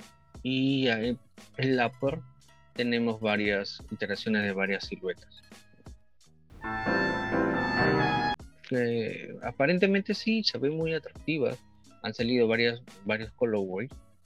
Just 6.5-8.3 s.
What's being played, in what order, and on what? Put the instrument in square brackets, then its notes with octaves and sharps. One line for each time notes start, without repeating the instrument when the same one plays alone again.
[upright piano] A2 [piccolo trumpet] A5
[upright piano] E3 G3 C4 F4
A2
E3 G3 C4 F4
[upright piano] E1 [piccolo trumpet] A5
[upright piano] D2 C3 D#3 G3
[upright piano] E1 [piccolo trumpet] G#5